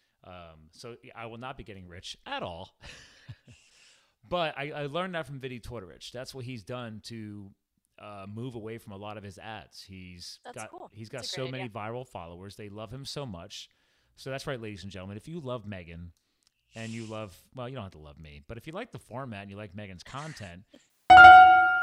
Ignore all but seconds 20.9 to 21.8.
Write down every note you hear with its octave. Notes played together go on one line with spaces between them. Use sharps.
F#5
F6
F#5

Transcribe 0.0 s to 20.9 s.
Um, so I will not be getting rich at all. but I, I learned that from Vinnie Tortorich. That's what he's done to uh, move away from a lot of his ads. He's That's got cool. he's got so great many viral followers. They love him so much. So that's right, ladies and gentlemen. If you love Megan and you love well, you don't have to love me, but if you like the format and you like Megan's content,